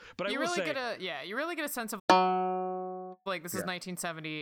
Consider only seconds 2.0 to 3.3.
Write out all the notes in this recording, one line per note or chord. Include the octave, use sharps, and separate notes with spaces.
F#3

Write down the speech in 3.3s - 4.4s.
like this is Yeah. 1970.